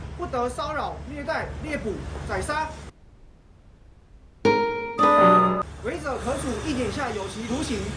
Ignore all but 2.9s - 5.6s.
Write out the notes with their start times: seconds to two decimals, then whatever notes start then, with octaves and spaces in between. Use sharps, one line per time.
4.45 A#4
4.99 D4 B4 D5 D#6
5.17 E1 F#3